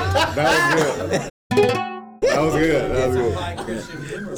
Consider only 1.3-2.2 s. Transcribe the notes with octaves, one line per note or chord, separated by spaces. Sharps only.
B3
G#4
B3
C4
F#4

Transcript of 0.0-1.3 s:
That was good.